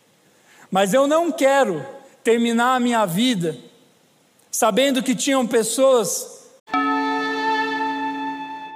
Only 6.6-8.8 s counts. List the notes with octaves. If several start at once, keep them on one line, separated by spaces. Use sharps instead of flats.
C#4 A4 A5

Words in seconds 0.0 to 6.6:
Mas eu não quero terminar a minha vida sabendo que tinham pessoas